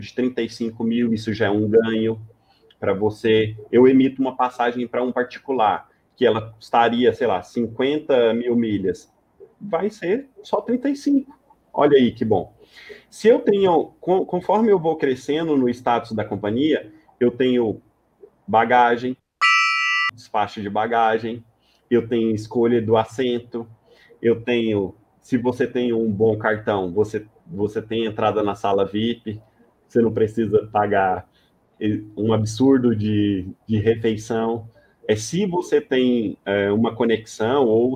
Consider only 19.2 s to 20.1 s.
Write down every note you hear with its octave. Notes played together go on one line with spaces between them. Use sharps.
D6 E6 B6 D7 D#7 F7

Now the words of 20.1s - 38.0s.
despacho de bagagem, eu tenho escolha do assento, eu tenho, se você tem um bom cartão, você, você tem entrada na sala VIP, você não precisa pagar um absurdo de, de refeição. É se você tem é, uma conexão ou